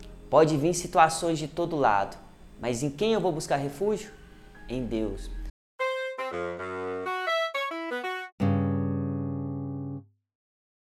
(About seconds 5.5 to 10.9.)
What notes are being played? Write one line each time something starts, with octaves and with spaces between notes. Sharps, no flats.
C5
C4
F2
F#2
F#4
E5
C#5
E4
B3
F#4
G2 C#3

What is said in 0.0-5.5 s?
pode vir situações de todo lado, mas em quem eu vou buscar refúgio? Em Deus.